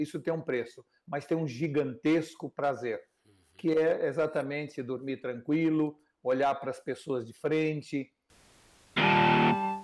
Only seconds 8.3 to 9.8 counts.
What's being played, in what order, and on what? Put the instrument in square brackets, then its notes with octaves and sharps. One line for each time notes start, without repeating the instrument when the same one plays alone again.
[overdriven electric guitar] D#2 A#2 [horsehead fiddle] G3 A5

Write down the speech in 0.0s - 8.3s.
Isso tem um preço, mas tem um gigantesco prazer, que é exatamente dormir tranquilo, olhar para as pessoas de frente.